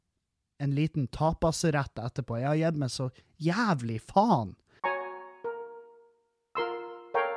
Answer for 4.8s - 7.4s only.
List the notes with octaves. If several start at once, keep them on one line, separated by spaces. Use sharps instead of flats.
F#4 C#5 G#5 A#5 C#6
A#4
F4 A#4 C6 E6
A4 A#4 C#5 F5 G5